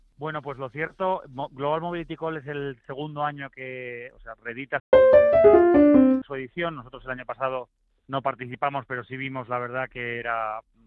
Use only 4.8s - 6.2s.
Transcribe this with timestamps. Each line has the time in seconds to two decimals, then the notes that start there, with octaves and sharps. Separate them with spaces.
4.93 C5
5.13 D5
5.33 E5
5.44 G#4
5.53 F4
5.74 D4
5.94 C4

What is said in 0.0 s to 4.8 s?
Bueno, pues lo cierto, Global Mobility Call es el segundo año que, o sea, reedita